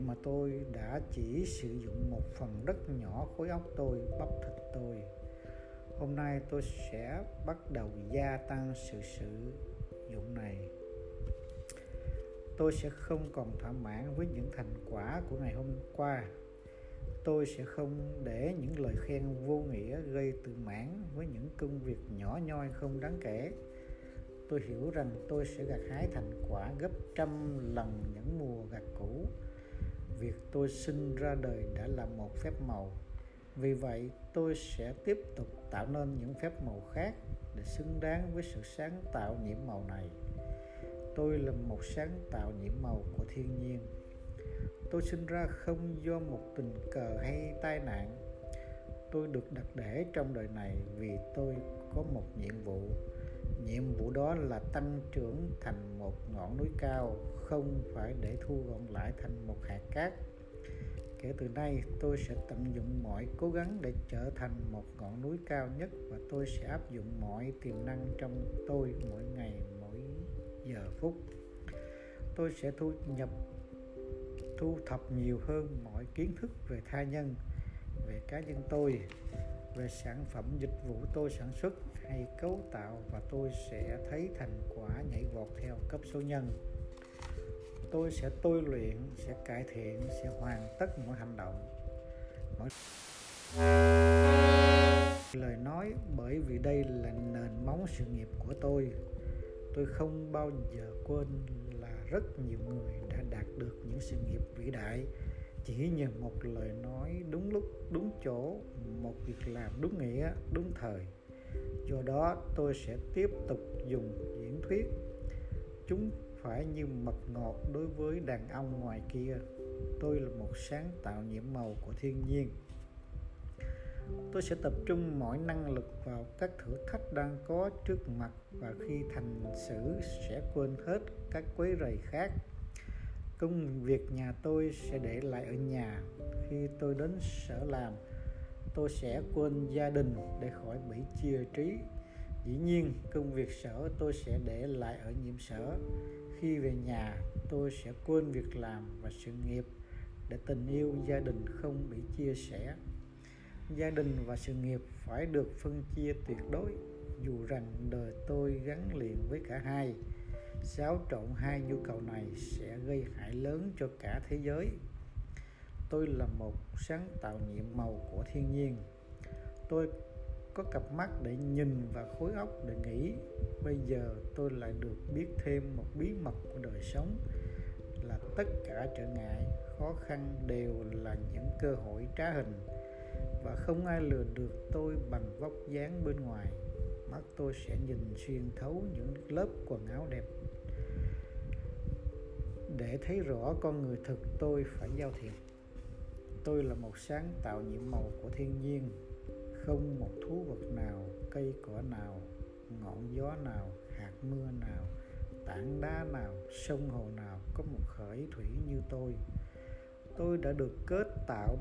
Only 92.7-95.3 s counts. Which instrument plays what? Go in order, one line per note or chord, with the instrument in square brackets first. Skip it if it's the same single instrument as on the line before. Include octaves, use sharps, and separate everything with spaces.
[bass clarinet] E2
[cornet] C#4